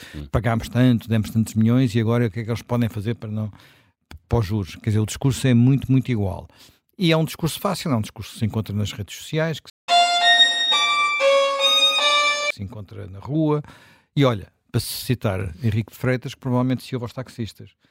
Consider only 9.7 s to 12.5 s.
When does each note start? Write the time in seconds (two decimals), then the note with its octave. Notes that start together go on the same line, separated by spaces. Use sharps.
9.89 F5
10.23 A#6
10.72 D6
11.20 C#5
11.61 D#6
12.01 D5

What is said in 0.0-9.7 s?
Hum. Pagámos tanto, demos tantos milhões e agora o que é que eles podem fazer para não para os juros? Quer dizer, o discurso é muito, muito igual. E é um discurso fácil, é um discurso que se encontra nas redes sociais, que